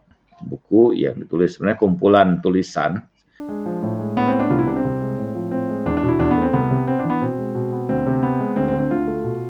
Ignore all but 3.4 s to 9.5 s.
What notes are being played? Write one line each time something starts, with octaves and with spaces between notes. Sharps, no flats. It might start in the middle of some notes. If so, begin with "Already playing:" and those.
Already playing: D4
G#3
F3
A2
G#3
A2 B3
C4
B3
D4
C2 F4
E4
C3 D4
C4
C2
G#3
A2
F3
A2 C4
G#3
E2 D4
D4
B2
E4
E2 D4
B3
A3 C4
C2 B3
C3
B3 C4
D4
E3
B3
B2 C4
G#3
B2
B3
D2 C4
C3
B3
G#3
D2 C4
C4
D3
C4
D2 F4
A3
B2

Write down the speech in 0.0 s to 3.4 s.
Buku yang ditulis sebenarnya kumpulan tulisan